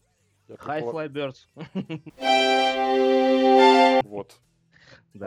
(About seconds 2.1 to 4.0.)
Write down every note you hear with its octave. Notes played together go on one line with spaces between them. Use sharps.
C4 G4 E5 G5
F5 A5